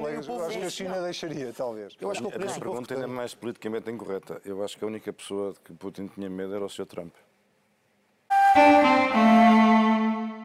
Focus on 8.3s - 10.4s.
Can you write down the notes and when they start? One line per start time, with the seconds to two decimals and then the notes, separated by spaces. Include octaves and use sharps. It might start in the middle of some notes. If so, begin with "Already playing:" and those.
Already playing: G5
8.55 D4
8.84 C4
9.13 A3 F5